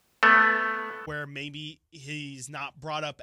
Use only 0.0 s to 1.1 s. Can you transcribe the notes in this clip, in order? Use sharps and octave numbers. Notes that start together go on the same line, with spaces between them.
A3 B3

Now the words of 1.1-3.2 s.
where maybe he's not brought up